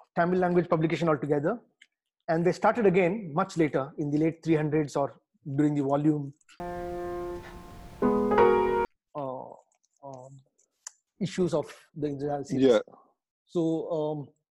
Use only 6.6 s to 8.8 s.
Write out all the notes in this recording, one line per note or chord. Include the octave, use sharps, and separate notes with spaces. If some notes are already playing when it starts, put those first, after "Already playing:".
Already playing: F3
G#3 B3
G#4
F#4 A#4